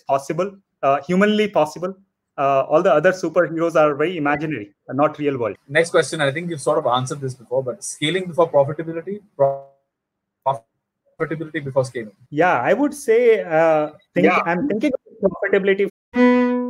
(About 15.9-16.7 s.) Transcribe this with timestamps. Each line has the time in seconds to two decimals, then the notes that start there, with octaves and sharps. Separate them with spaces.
16.15 B3